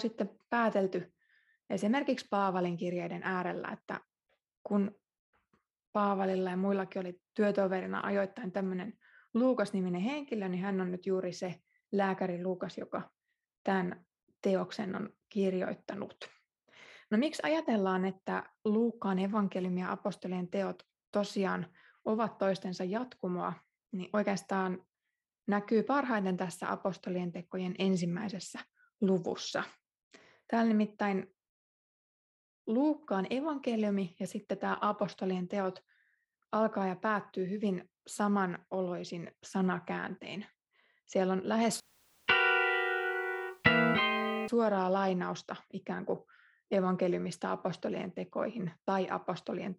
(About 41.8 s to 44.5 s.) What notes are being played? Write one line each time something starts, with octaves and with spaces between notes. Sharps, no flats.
F#4 G4 A#4 B4
E3 A#3 B4 E5 F5
A3 G4 D#5 C6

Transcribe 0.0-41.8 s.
sitten päätelty esimerkiksi Paavalin kirjeiden äärellä, että kun Paavalilla ja muillakin oli työtoverina ajoittain tämmöinen Luukas-niminen henkilö, niin hän on nyt juuri se lääkäri Luukas, joka tämän teoksen on kirjoittanut. No miksi ajatellaan, että Luukkaan evankeliumi ja apostolien teot tosiaan ovat toistensa jatkumoa, niin oikeastaan näkyy parhaiten tässä apostolien tekojen ensimmäisessä luvussa. Täällä nimittäin Luukkaan evankeliumi ja sitten tämä apostolien teot alkaa ja päättyy hyvin samanoloisin sanakääntein. Siellä on lähes